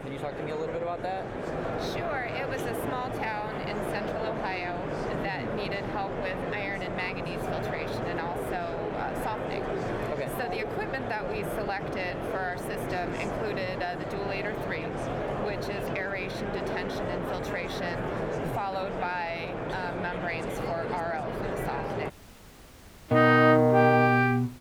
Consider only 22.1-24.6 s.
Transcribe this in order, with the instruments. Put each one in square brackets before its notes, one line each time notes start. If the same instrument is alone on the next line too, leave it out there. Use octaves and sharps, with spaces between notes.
[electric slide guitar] B2 [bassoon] D#3 [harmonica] D#4
[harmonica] G4